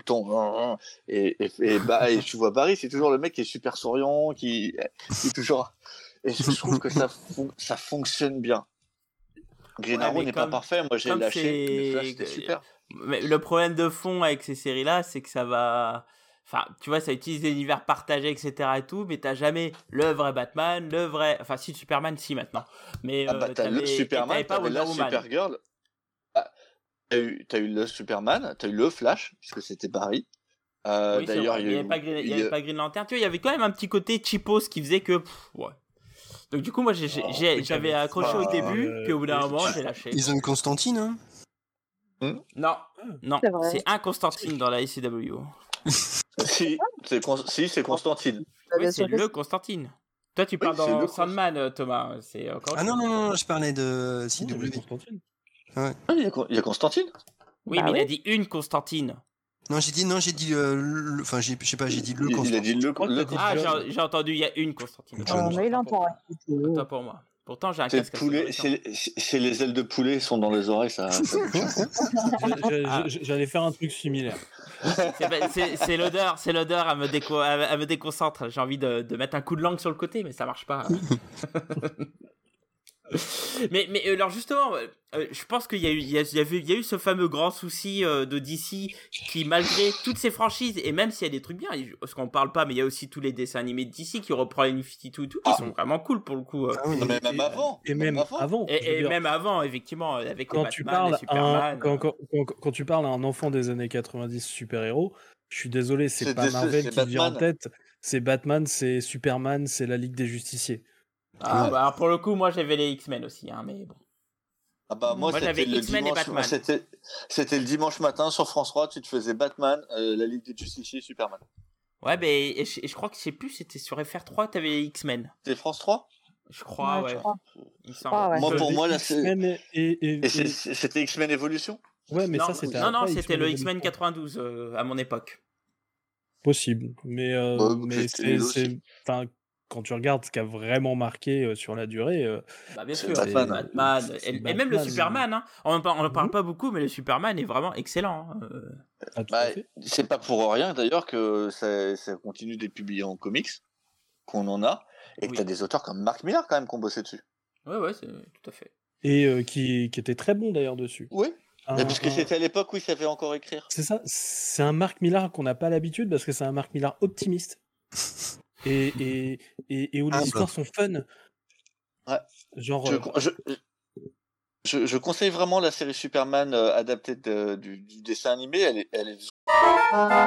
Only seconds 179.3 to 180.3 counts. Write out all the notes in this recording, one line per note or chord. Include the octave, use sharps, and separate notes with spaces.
D5 D#5 A#5 B5
E4 F4 A4 E5
A#4 A5
G#3
G#3 B3 F5 A5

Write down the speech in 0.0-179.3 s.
le temps. hein, hein, Et, et, et, bah, et tu vois Barry, c'est toujours le mec qui est super souriant, qui, qui est toujours. Et je trouve que ça, fon- ça fonctionne bien. Green Ouais, Arrow mais n'est pas parfait. Moi, j'ai lâché. Mais Flash, c'était super. Mais le problème de fond avec ces séries-là, c'est que ça va, enfin, tu vois, ça utilise des univers partagés, etc. et tout, mais t'as jamais le vrai Batman, le vrai, enfin, si Superman, si maintenant. Mais Ah bah, euh, t'as le Superman, Wonder la. Supergirl. Ah, T'as eu, t'as eu le Superman, t'as eu le Flash, puisque c'était Barry. Euh, Oui, D'ailleurs, il il y y a avait pas Green, il y avait pas Green Lantern. Tu vois, il y avait quand même un petit côté cheapos qui faisait que, pff, ouais. Donc du coup, moi, j'ai, j'ai- Oh, j'avais accroché au début, euh, puis au bout d'un moment, j'ai lâché. Ils ont une Constantine, hein? Non, non, C'est vrai. c'est un Constantine dans la ICW. Si, c'est Con- si, c'est Constantine. Oui, c'est le Constantine. Toi, tu parles c'est dans Sandman, euh, Thomas. C'est encore. Ah non, non, non, je parlais de CW. Constantine. Ah, il y a, Con- il y a Constantine? Oui, Bah mais il a oui. dit une Constantine. Non, j'ai dit, non, j'ai dit, euh, le- enfin, j'ai- je sais pas, j'ai dit le Il, il a dit le, le Ah, j'ai entendu, il y a une Constantine. Oh, mais il entend. Autant pour moi. Pourtant, j'ai un casque. c'est les ailes de poulet sont dans les oreilles, ça. Ah. J'allais faire un truc similaire. C'est l'odeur, c'est l'odeur à me à me déconcentre. J'ai envie de, de mettre un coup de langue sur le côté, mais ça marche pas. mais mais euh, alors justement, euh, euh, je pense qu'il y a eu il y a, il y avait- il y a eu ce fameux grand souci euh, de DC qui malgré toutes ces franchises et même s'il y a des trucs bien, parce qu'on parle pas, mais il y a aussi tous les dessins animés de DC qui reprend les New 52 et tout, qui Ah. sont vraiment cool pour le coup. euh. Ah oui. Non, mais même avant. Et même avant. Et, même avant, effectivement, avec les quand tu Batman, parles les à un, Superman. quand, quand, quand, quand tu parles à un enfant des années 90 super-héros, je suis désolé, c'est pas des- Marvel qui te vient en Batman. tête. C'est Batman, c'est Superman, c'est la Ligue des Justiciers. Ah, bah, alors, pour le coup, moi j'avais les X-Men aussi, hein, mais bon. Ah bah moi, Moi, j'avais c'était le X-Men et dimanche. Batman. C'était c'était le dimanche matin sur France 3. Tu te faisais Batman, euh, la Ligue des Justiciers, Superman. Ouais, ben, et je, et je crois que je sais plus, c'était sur FR3, t'avais les X-Men. C'était France 3 Je crois, ouais. je crois. Il me semble. Ah, ouais. Moi, pour moi, là, c'est- X-Men et, et, et- Et c'est- c'est- c'était X-Men Evolution? ouais, mais non, ça c'était non, non, c'était le X-Men Evolution. 92 euh, à mon époque. Possible, mais euh, Ouais, mais c'était c'est enfin quand tu regardes ce qui a vraiment marqué euh, sur la durée, euh, Bah, bien C'est sûr, Batman. Batman. C'est Et, et Batman. même le Superman, hein. On en parle, Mhm. pas beaucoup, mais le Superman est vraiment excellent. hein. Euh, tout Bah, c'est pas pour rien d'ailleurs que ça, ça continue d'être publié en comics, qu'on en a, et que Oui. t'as des auteurs comme Mark Millar quand même qui ont bossé dessus. Ouais, ouais, c'est tout à fait. et euh, qui qui était très bon d'ailleurs dessus. Oui. Un- parce que un- c'était à l'époque où il savait encore écrire. C'est ça, c'est un Marc Millar qu'on n'a pas l'habitude parce que c'est un Marc Millar optimiste. Et, et, et, et où les Humble. histoires sont fun. Ouais. Genre, Je, euh, je, je, je conseille vraiment la série Superman euh, adaptée de- du, du dessin animé. Elle est, elle est